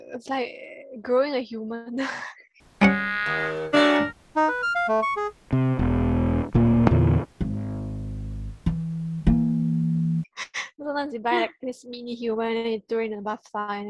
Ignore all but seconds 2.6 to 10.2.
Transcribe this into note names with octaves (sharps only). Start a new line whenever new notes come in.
G3 G#3 C#4 F#5
D#2
F#3 G#3 A3 D4 A#4
D#4
B4
F6
F5
A3
C#6
G#4
C3
E1
D1 A#2 A#3
E2 A#2 D3 E3
G#1
E3
E3 A#3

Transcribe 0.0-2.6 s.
It's like growing a human.